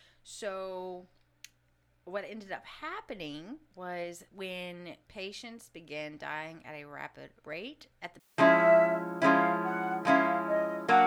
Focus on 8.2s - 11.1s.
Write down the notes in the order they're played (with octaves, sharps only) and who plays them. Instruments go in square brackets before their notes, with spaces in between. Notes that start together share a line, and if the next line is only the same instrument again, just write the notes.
[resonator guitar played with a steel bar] F3 G#3 C#4 E4 [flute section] E5
[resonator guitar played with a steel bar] F3 G#3 C#4 E4 [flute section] F5
[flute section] F#5
[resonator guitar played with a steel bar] F3 G#3 C#4 E4 [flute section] F5
[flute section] D#5
[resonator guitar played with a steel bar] F#3 A#3 D4 [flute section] F#5